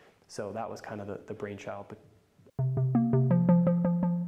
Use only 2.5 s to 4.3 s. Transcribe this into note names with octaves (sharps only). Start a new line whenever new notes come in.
C3
C3
A#3
C3
F3
F3
F3
F3
F3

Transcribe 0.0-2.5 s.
So that was kind of the, the brainchild